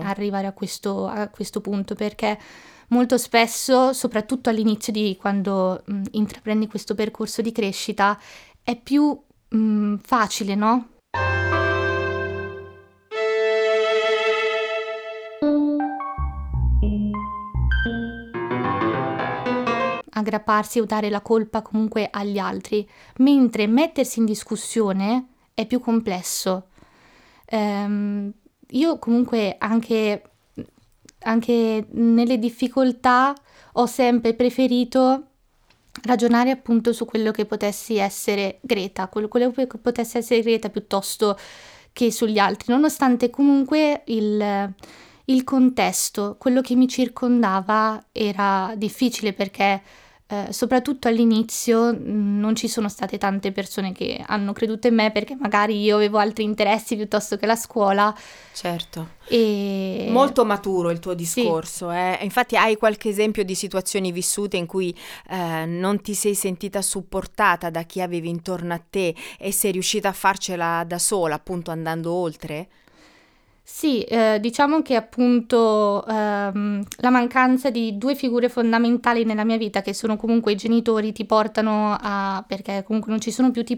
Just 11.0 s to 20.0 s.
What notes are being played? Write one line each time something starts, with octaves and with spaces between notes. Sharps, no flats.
F#2 E3 F3 G3 C5
E4 D6
A4 E5
D4
G5
C#6
C#2
B1
G#3
C6
B1
G6
A#3
A#2
B2
G2
A2
C3
B1
B3
A#3
C5